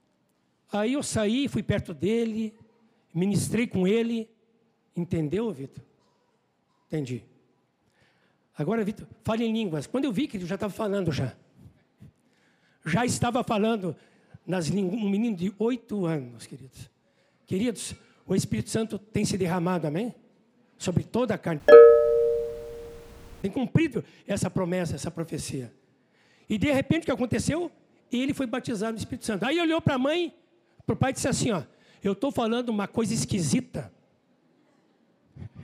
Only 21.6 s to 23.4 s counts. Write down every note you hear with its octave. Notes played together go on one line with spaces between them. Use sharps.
A#4 D5